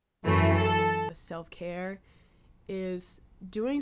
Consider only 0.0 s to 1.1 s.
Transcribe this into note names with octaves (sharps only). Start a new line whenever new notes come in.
F#2 E3 A3
A4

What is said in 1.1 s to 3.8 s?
of self care is doing